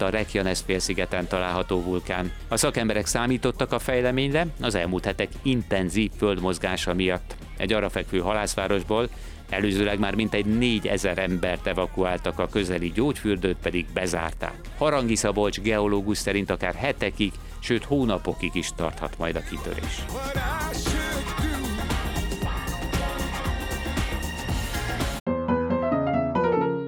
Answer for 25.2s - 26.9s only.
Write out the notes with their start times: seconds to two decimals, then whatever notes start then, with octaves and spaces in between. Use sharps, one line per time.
25.27 E2 C5
25.48 E2 B4
25.70 E2 C5
25.82 E5
25.91 C#3 D#5
26.07 F5
26.13 E2 E5
26.35 F3 B4
26.44 A#4
26.52 A4
26.56 C#3 A#4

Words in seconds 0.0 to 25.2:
a Reykjanes félszigeten található vulkán. A szakemberek számítottak a fejleményre az elmúlt hetek intenzív földmozgása miatt. Egy arra fekvő halászvárosból Előzőleg már mintegy 4000 embert evakuáltak, a közeli gyógyfürdőt pedig bezárták. Harangi Szabolcs geológus szerint akár hetekig, sőt hónapokig is tarthat majd a kitörés.